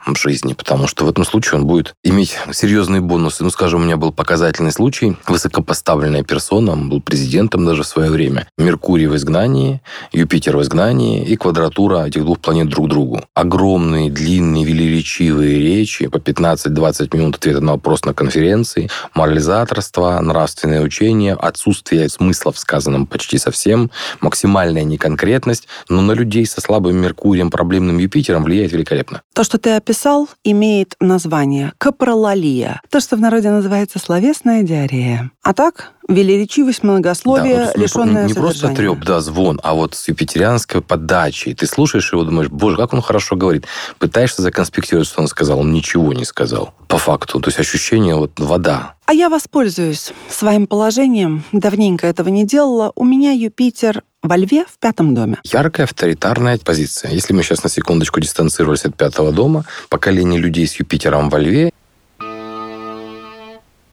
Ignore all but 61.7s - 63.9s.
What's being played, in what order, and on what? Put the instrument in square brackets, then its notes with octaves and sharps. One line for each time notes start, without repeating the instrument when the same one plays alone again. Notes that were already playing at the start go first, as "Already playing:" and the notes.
[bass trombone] A2 [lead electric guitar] A3 [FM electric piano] D#6